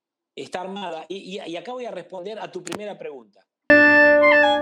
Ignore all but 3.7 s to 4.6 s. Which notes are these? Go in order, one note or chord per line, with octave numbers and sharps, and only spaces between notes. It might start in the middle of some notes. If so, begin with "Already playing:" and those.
Already playing: D4 A5
C6
A5
G#5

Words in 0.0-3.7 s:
está armada, y, y, acá voy a responder a tu primera pregunta.